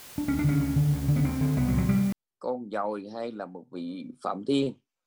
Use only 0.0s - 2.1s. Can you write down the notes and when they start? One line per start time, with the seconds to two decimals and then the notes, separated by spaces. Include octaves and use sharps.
0.18 D4
0.28 D2 C#4
0.39 D4
0.44 D3 C#4
0.60 D2
0.76 D3
0.92 D2
1.08 D3
1.16 B3
1.24 D2 C4
1.41 D3
1.57 C2 B3
1.68 F#3
1.73 A#2
1.78 F#3
1.89 G3